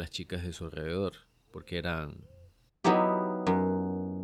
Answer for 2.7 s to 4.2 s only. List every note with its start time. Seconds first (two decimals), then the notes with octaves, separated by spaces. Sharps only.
2.84 F#3 B3 D#4 E4 G4
3.47 F#2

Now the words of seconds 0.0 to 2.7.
las chicas de su alrededor, porque eran,